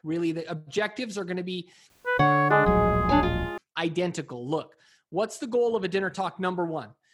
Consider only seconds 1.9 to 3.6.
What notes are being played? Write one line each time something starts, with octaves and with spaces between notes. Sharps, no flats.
B4
D3 C#5 F#5
G#3 D4
D1 A#1 F#3 G#4
D4 C#5 G#5
F4